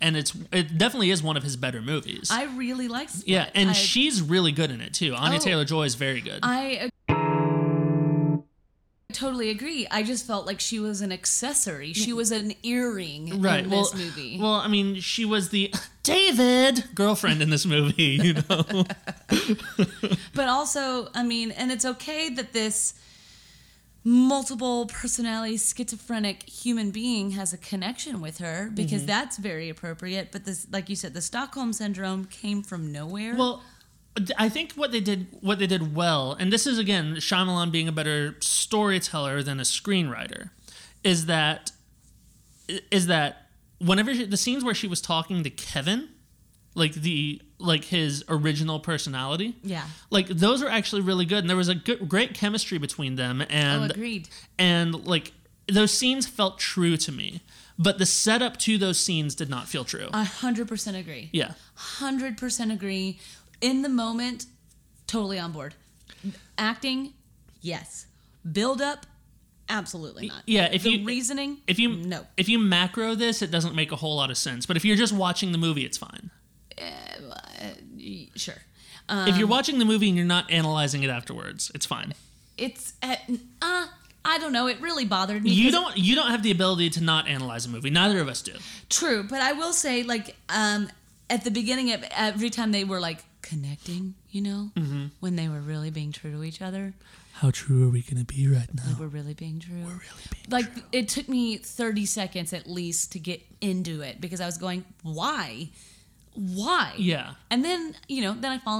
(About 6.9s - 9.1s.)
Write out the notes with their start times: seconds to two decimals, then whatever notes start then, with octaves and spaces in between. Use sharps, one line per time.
7.09 D3 E3 G#4 A#5 E6